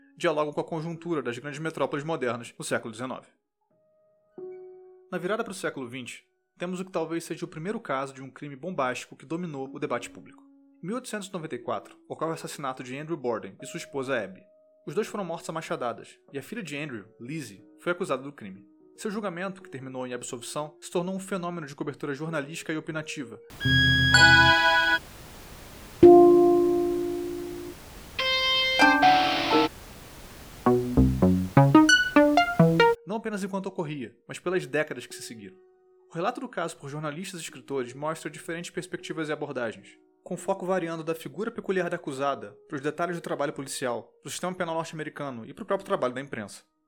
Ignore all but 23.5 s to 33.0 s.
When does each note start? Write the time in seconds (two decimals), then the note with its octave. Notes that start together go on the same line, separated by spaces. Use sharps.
23.65 E1 C3 G#6
24.14 E4 G#5 B5 F#6
26.03 D4 F4
28.20 C5
28.79 C#4 D4 G5 G#5
29.03 C#3 E3 F#5
29.51 D#4 A#4 A5
30.66 B2
30.97 C2
31.22 F#2
31.57 C#3
31.75 D#4
31.89 F#6
32.16 D4
32.37 F5
32.59 E3
32.80 A#4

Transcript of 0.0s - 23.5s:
dialogam com a conjuntura das grandes metrópoles modernas do século XIX. Na virada para o século XX, temos o que talvez seja o primeiro caso de um crime bombástico que dominou o debate público. Em 1894, ocorre o assassinato de Andrew Borden e sua esposa Abby. Os dois foram mortos a machadadas, e a filha de Andrew, Lizzie, foi acusada do crime. Seu julgamento, que terminou em absolvição, se tornou um fenômeno de cobertura jornalística e opinativa,